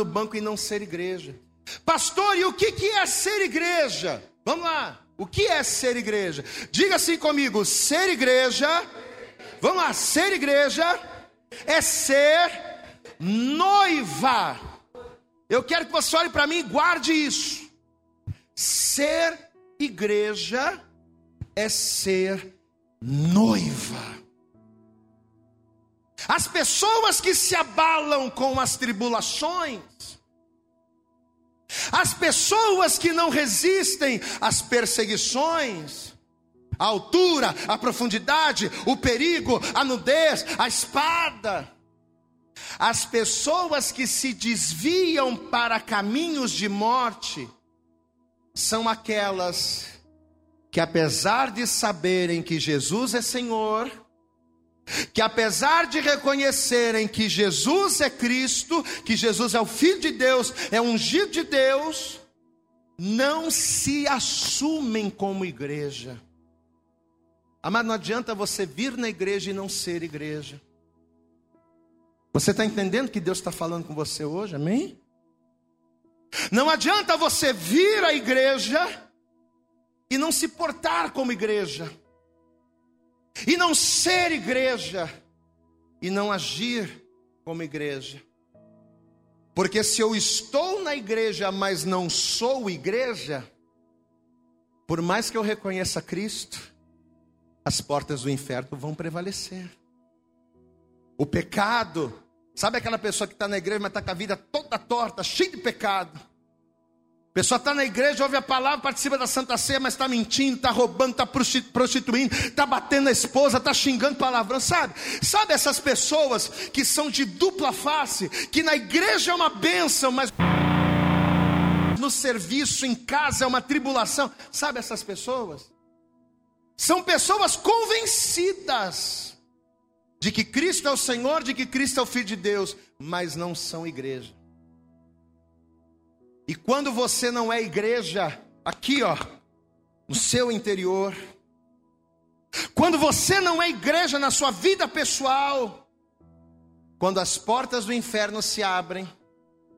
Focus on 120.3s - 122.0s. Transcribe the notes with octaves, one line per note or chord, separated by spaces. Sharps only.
F2 D3